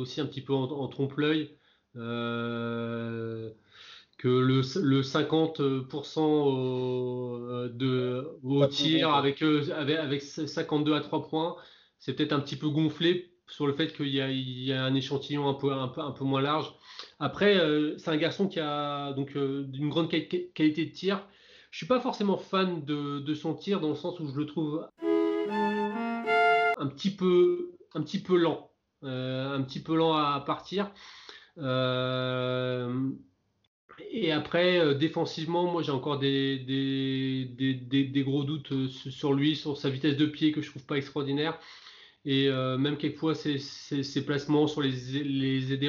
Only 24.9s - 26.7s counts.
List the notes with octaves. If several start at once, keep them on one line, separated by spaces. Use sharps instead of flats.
E4 G#4
G#3 A5
A#3
A4 F5